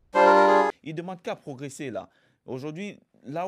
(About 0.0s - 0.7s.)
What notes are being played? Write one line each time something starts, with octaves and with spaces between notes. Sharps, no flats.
G3 D4 F4 C5
A#4
A#4
G#4